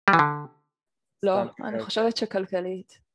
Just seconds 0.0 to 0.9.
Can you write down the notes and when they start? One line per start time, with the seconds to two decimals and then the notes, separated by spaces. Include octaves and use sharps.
0.08 G3
0.13 E3
0.19 D3